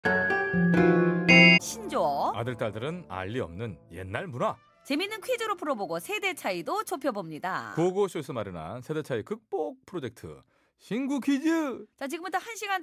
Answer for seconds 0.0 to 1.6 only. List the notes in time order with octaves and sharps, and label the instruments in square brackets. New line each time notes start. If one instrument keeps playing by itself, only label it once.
[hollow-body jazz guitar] F#2 A4 F#5 [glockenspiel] G#6
[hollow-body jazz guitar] G4
[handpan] F3
[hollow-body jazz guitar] E3 F4 [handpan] D#4 F#4
[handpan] F3 [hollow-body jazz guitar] C4 E4 [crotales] C7 C#7 F7 [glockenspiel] D#7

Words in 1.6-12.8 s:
신조어 아들 딸들은 알리 없는 옛날 문화. 재밌는 퀴즈로 풀어보고 세대 차이도 좁혀봅니다. 고고쇼에서 마련한 세대 차이 극복 프로젝트 신구 퀴즈. 자, 지금부터 한시간